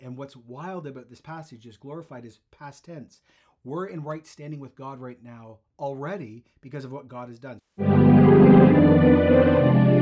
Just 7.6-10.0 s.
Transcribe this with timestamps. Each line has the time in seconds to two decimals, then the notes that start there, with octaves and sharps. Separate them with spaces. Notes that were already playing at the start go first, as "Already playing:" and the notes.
7.77 G2 D3 F3 G3 G#3 B3 G4
8.06 G#3 G#4
8.36 C4 C5
8.65 F2 D#3 B3 D4 D5
8.94 B3 B4
9.23 C4 C5
9.53 C3 F3 G#3 D4 D5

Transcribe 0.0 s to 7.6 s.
And what's wild about this passage is glorified is past tense. We're in right standing with God right now already because of what God has done.